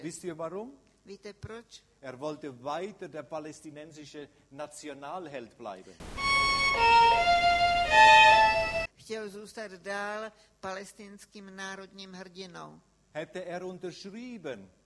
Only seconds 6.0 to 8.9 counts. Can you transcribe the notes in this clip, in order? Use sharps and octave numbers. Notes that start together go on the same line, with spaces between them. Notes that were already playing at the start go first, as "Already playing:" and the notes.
C#6
A#4 E7
F5
D#5 A5
E5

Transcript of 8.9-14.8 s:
Chtěl zůstat dál palestinským národním hrdinou. Hätte er unterschrieben,